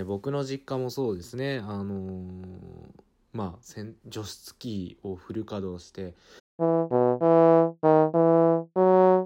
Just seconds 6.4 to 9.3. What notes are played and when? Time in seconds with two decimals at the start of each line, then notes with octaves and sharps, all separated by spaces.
6.60 E3
6.91 B2
7.21 E3
7.83 D#3
8.14 E3
8.76 F#3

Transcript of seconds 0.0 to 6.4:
僕の実家もそうですね。あのー、まあ、除湿機をフル稼働して、